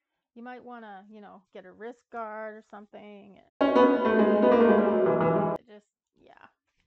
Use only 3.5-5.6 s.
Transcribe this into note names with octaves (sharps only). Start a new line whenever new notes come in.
C#4
B3
A3
G#3
B3
A#3
A3
G#3
G3
F#3
E3
E3
G#3